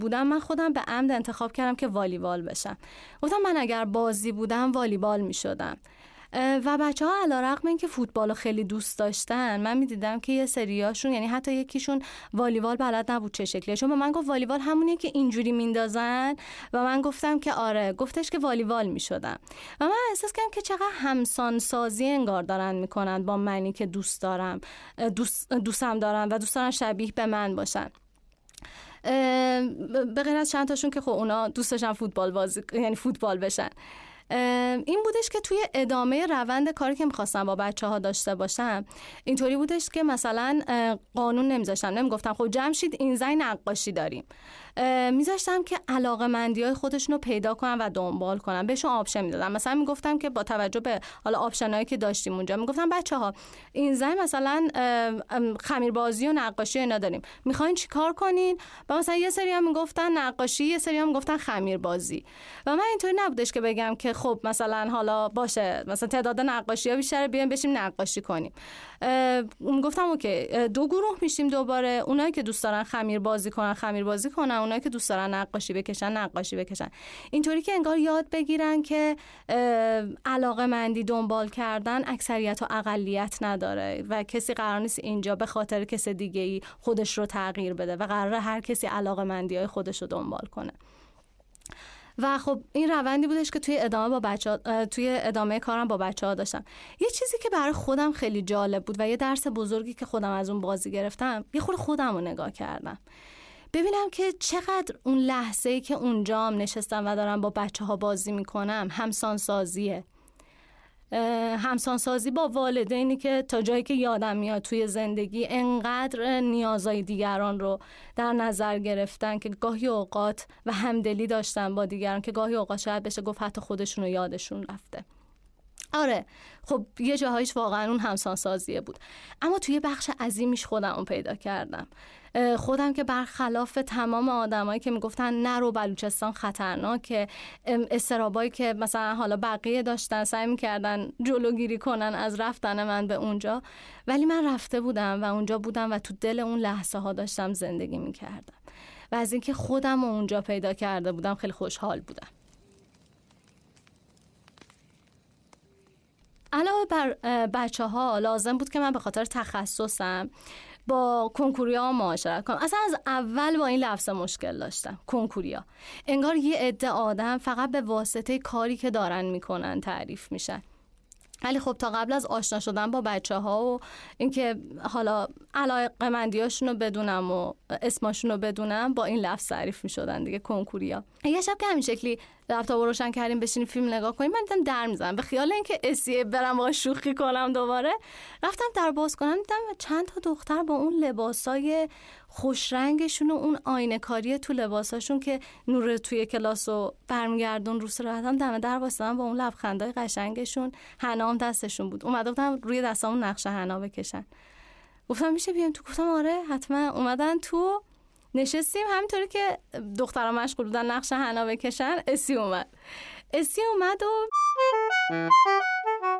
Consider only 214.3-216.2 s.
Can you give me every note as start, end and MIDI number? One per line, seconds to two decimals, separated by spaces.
214.33 214.50 86
214.58 214.69 72
214.72 214.88 69
214.90 215.08 78
215.09 215.26 52
215.30 215.42 84
215.45 215.59 67
215.60 215.78 78
215.86 215.96 69
216.01 216.14 66